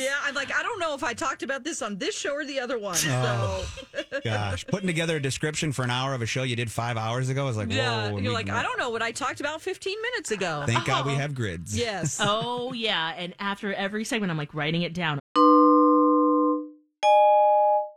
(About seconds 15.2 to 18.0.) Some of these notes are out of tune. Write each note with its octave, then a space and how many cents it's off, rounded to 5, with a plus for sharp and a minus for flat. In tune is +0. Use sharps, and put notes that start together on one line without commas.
D4 +45 B4 +0 C6 +0
D#5 -40 G#5 +5